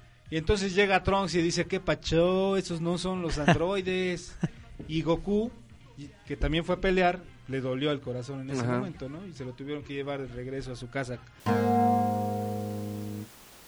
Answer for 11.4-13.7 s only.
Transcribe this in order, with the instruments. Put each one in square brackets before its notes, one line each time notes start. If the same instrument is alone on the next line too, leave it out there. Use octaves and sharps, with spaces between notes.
[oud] G#2 A#3